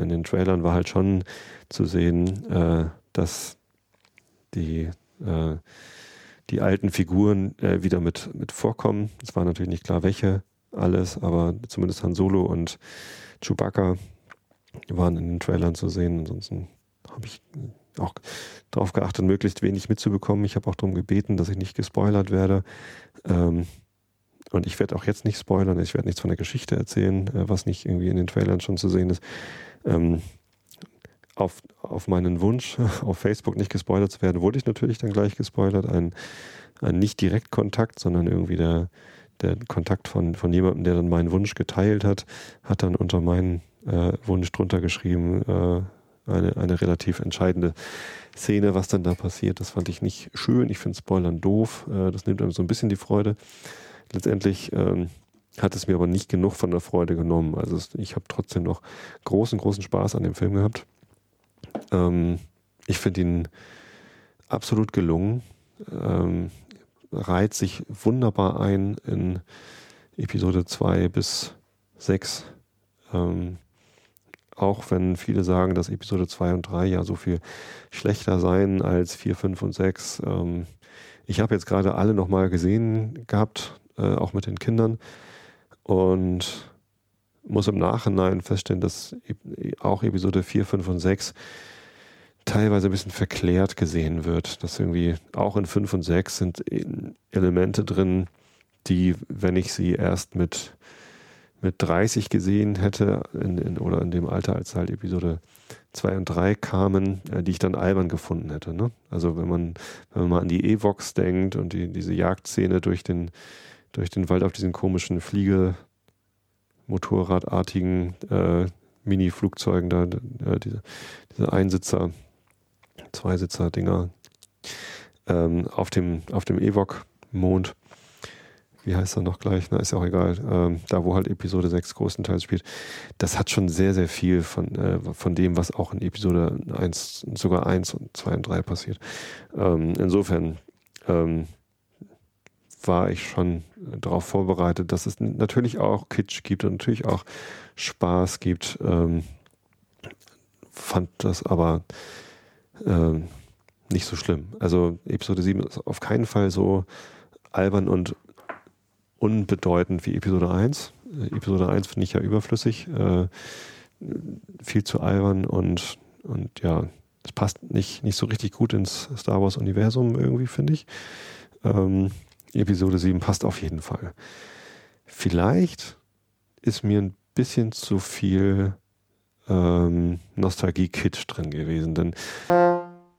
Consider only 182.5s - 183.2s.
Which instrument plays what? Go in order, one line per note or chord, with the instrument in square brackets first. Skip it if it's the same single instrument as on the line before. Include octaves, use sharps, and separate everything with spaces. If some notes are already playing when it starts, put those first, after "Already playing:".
Already playing: [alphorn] F3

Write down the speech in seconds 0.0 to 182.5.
in den Trailern war halt schon zu sehen, äh, dass die, äh, die alten Figuren äh, wieder mit, mit vorkommen. Es war natürlich nicht klar, welche alles, aber zumindest Han Solo und Chewbacca waren in den Trailern zu sehen. Ansonsten habe ich auch darauf geachtet, möglichst wenig mitzubekommen. Ich habe auch darum gebeten, dass ich nicht gespoilert werde. Ähm, und ich werde auch jetzt nicht spoilern, ich werde nichts von der Geschichte erzählen, äh, was nicht irgendwie in den Trailern schon zu sehen ist. Ähm, auf, auf meinen Wunsch, auf Facebook nicht gespoilert zu werden, wurde ich natürlich dann gleich gespoilert. Ein, ein nicht Direktkontakt, sondern irgendwie der, der Kontakt von, von jemandem, der dann meinen Wunsch geteilt hat, hat dann unter meinen äh, Wunsch drunter geschrieben, äh, eine, eine relativ entscheidende Szene, was dann da passiert. Das fand ich nicht schön. Ich finde Spoilern doof. Äh, das nimmt einem so ein bisschen die Freude. Letztendlich ähm, hat es mir aber nicht genug von der Freude genommen. Also ich habe trotzdem noch großen, großen Spaß an dem Film gehabt. Ähm, ich finde ihn absolut gelungen. Ähm, reiht sich wunderbar ein in Episode 2 bis 6. Ähm, auch wenn viele sagen, dass Episode 2 und 3 ja so viel schlechter seien als 4, 5 und 6. Ähm, ich habe jetzt gerade alle nochmal gesehen gehabt, äh, auch mit den Kindern. Und muss im Nachhinein feststellen, dass auch Episode 4, 5 und 6 teilweise ein bisschen verklärt gesehen wird. Dass irgendwie auch in 5 und 6 sind Elemente drin, die, wenn ich sie erst mit mit 30 gesehen hätte, in, in, oder in dem Alter, als halt Episode 2 und 3 kamen, äh, die ich dann albern gefunden hätte. Ne? Also wenn man, wenn man mal an die Evox denkt und die, diese Jagdszene durch den, durch den Wald auf diesen komischen Fliege, Motorradartigen äh, Mini-Flugzeugen da, äh, diese, diese Einsitzer, Zweisitzer-Dinger ähm, auf dem, auf dem Evok-Mond wie heißt er noch gleich, na, ist ja auch egal, ähm, da wo halt Episode 6 größtenteils spielt, das hat schon sehr, sehr viel von, äh, von dem, was auch in Episode 1, sogar 1 und 2 und 3 passiert. Ähm, insofern ähm, war ich schon darauf vorbereitet, dass es natürlich auch Kitsch gibt und natürlich auch Spaß gibt. Ähm, fand das aber ähm, nicht so schlimm. Also Episode 7 ist auf keinen Fall so albern und unbedeutend wie Episode 1. Äh, Episode 1 finde ich ja überflüssig, äh, viel zu albern und, und ja, es passt nicht, nicht so richtig gut ins Star Wars-Universum irgendwie, finde ich. Ähm, Episode 7 passt auf jeden Fall. Vielleicht ist mir ein bisschen zu viel ähm, Nostalgie-Kitsch drin gewesen, denn